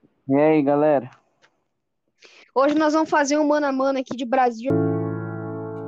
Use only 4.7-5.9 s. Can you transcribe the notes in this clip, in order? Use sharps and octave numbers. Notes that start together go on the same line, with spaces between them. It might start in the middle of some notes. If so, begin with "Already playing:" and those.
Already playing: A2 E3 A3 C#4 F4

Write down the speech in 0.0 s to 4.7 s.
E aí, galera? Hoje nós vamos fazer um Mano a Mano aqui de Brasil